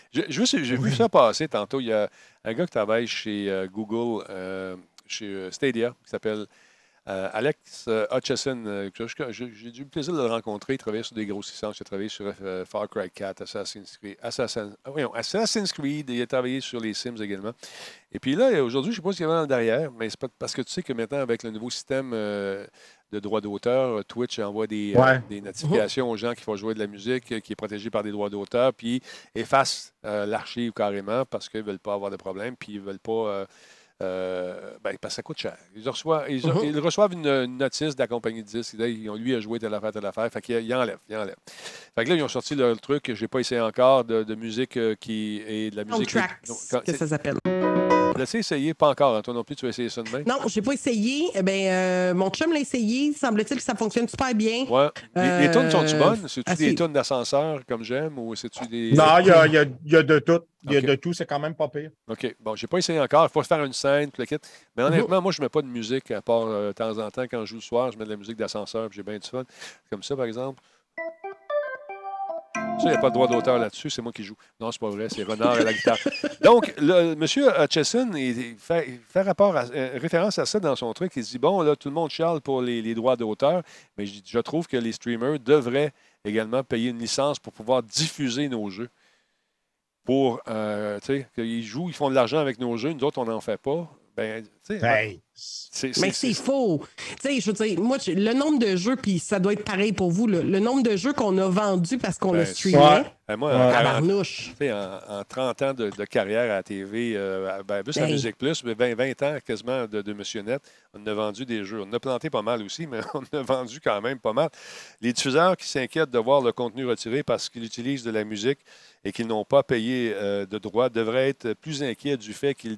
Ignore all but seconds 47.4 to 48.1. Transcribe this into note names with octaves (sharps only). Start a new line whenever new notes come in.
F#3
D#4 B4
F#3
D#4 B4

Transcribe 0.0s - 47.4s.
J'ai vu ça passer tantôt. Il y a un gars qui travaille chez euh, Google, euh, chez euh, Stadia, qui s'appelle euh, Alex euh, Hutchison. euh, J'ai eu le plaisir de le rencontrer. Il travaillait sur des grosses licences. Il a travaillé sur euh, Far Cry 4, Assassin's Creed, Assassin- ah, voyons, Assassin's Creed. Il a travaillé sur les Sims également. Et puis là, aujourd'hui, je ne sais pas ce qu'il y avait dans le derrière, mais c'est parce que tu sais que maintenant, avec le nouveau système euh, de droits d'auteur, Twitch envoie des, Ouais. des notifications aux gens qui font jouer de la musique, qui est protégée par des droits d'auteur, puis efface l'archive carrément parce qu'ils ne veulent pas avoir de problème, puis ils ne veulent pas. Euh, ben, parce que ça coûte cher. Ils reçoivent, ils, ils reçoivent une, une notice de la compagnie de disques. Ils disent, Ils ont- lui a joué telle affaire, telle affaire. Fait qu'il il enlève, il enlève. Fait que là, ils ont sorti le truc que j'ai pas essayé encore de, de musique euh, qui est de la musique. Soundtracks, Non, quand- que ça s'appelle?